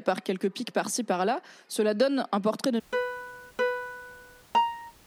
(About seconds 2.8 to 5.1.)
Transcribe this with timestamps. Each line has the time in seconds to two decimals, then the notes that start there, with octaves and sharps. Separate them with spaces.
2.93 B4
3.59 B4
4.55 A#5